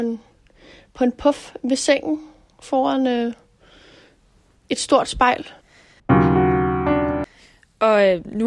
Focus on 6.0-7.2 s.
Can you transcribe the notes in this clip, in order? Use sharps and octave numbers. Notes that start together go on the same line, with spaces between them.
D#2 C#3 F#3 F4
F#4
D4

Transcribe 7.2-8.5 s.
Og øh, nu